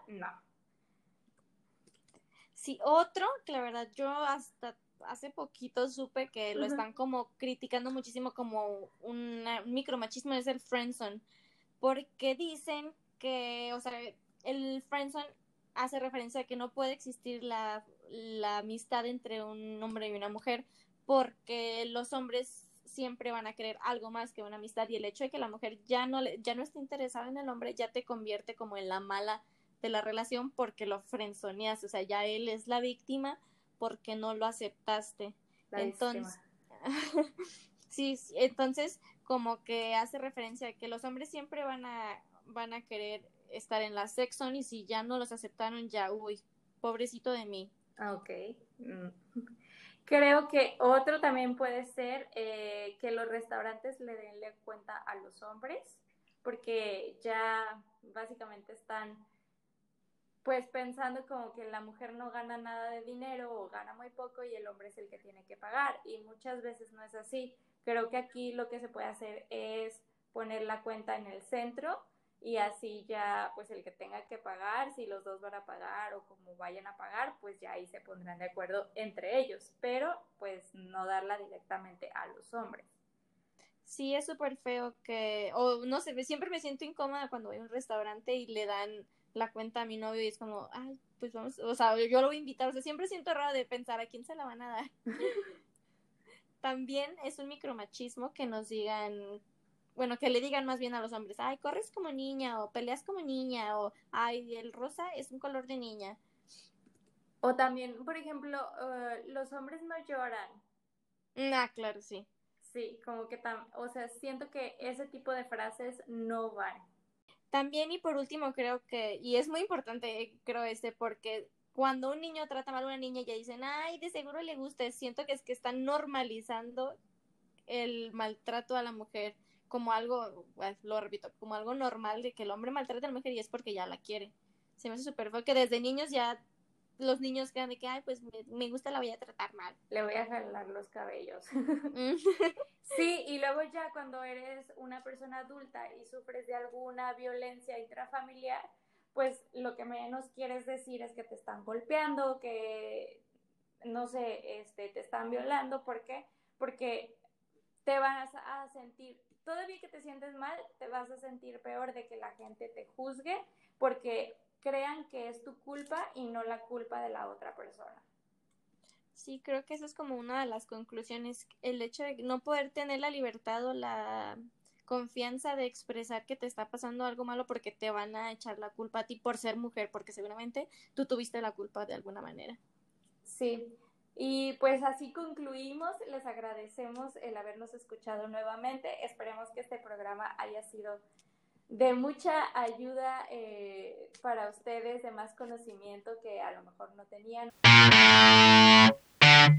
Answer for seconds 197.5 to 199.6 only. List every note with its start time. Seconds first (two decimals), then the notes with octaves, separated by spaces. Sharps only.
197.66 A#2
197.92 A2
199.23 D3